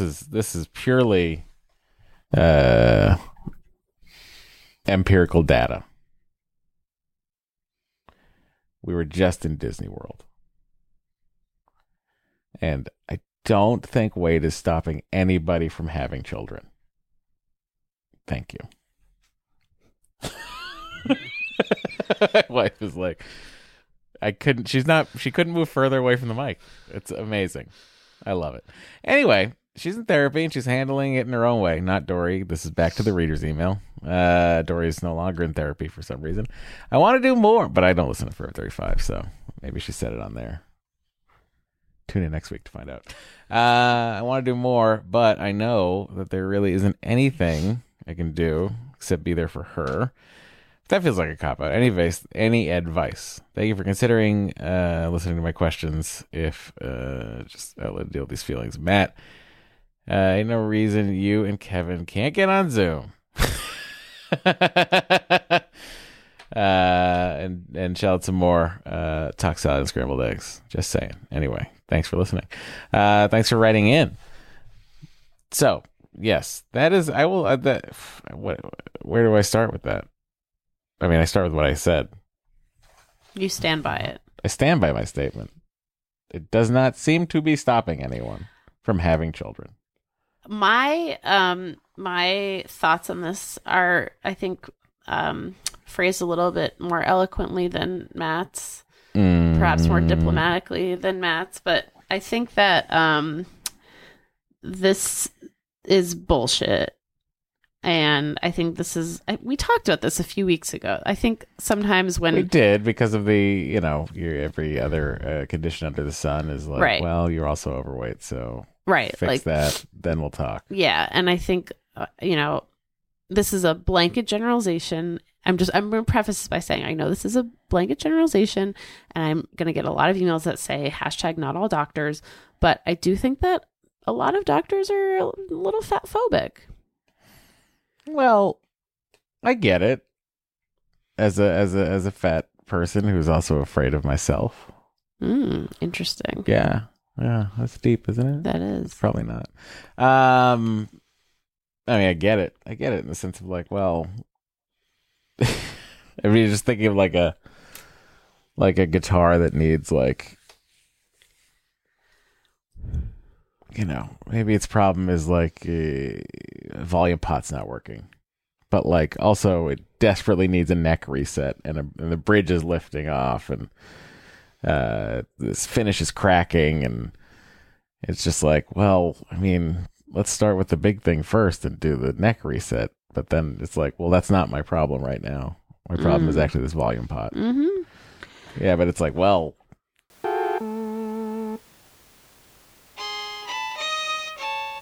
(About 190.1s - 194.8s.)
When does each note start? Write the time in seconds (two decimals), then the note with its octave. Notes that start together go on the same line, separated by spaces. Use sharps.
190.24 F4 F#4 G#4 A4 G5
190.60 A3
192.97 G#4 C6
193.47 A5 B5
193.76 D#5 D#6
194.38 C#5 A5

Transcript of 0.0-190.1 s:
is this is purely uh, empirical data we were just in Disney World. And I don't think Wade is stopping anybody from having children. Thank you. My wife is like, I couldn't, she's not, she couldn't move further away from the mic. It's amazing. I love it. Anyway, she's in therapy and she's handling it in her own way. Not Dory. This is back to the reader's email. Uh, Dory is no longer in therapy for some reason. I want to do more, but I don't listen to Forever 35, so maybe she said it on there. Tune in next week to find out. Uh, I want to do more, but I know that there really isn't anything I can do except be there for her. That feels like a cop out. Any advice? Any advice? Thank you for considering uh, listening to my questions. If uh, just I'll deal with these feelings, Matt. Uh, ain't no reason you and Kevin can't get on Zoom. uh, and and shout out some more uh, talk salad and scrambled eggs. Just saying. Anyway, thanks for listening. Uh, thanks for writing in. So yes, that is. I will. Uh, that. What? Where do I start with that? I mean, I start with what I said. You stand by it. I stand by my statement. It does not seem to be stopping anyone from having children. My um my thoughts on this are I think um phrased a little bit more eloquently than Matt's, Mm. perhaps more diplomatically than Matt's, but I think that um this is bullshit. And I think this is I, we talked about this a few weeks ago. I think sometimes when We did because of the you know your every other uh, condition under the sun is like Right. well you're also overweight so right fix like that then we'll talk. Yeah, and I think uh, you know this is a blanket generalization. I'm just I'm going to preface this by saying I know this is a blanket generalization, and I'm going to get a lot of emails that say hashtag not all doctors, but I do think that a lot of doctors are a little fat phobic. Well, I get it as a as a as a fat person who's also afraid of myself. Mm, interesting. Yeah, yeah, that's deep, isn't it? That is. Probably not. Um, I mean, I get it. I get it in the sense of like, well, I mean, just thinking of like a like a guitar that needs like, you know, maybe its problem is like uh, volume pot's not working, but like also it desperately needs a neck reset and, a, and the bridge is lifting off and uh, this finish is cracking and it's just like, well, I mean, let's start with the big thing first and do the neck reset. But then it's like, well, that's not my problem right now. My problem is Mm. actually this volume pot. Mm-hmm. Yeah, but it's like, well,